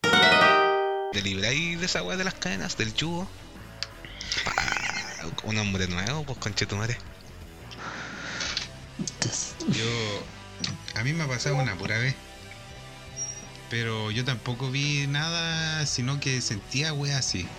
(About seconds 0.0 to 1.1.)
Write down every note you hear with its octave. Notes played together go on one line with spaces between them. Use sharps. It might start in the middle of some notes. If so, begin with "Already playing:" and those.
A#4
F#5
E5
D#5
G4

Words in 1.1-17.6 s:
te libráis de esa weá de las cadenas, del yugo, un hombre nuevo, pues conche tu madre. Yo. A mí me ha pasado una pura vez. Pero yo tampoco vi nada, sino que sentía, wey, así.